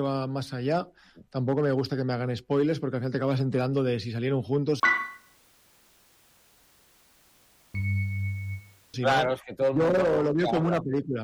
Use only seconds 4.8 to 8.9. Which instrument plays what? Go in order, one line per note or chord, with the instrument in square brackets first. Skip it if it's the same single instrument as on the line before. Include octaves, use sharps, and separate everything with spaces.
[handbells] C#6 F#6 B6
[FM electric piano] G2 C#7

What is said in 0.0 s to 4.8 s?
va más allá. Tampoco me gusta que me hagan spoilers porque al final te acabas enterando de si salieron juntos.